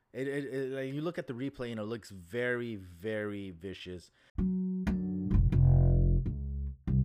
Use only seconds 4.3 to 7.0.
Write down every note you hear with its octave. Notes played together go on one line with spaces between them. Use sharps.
F#3
F#2 D3
F1 A#1
F1
C#2
C2